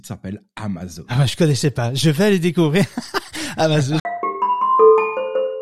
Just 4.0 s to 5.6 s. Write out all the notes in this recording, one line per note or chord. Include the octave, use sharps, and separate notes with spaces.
F5
G4
B5
C6
A4
A5
C5
C5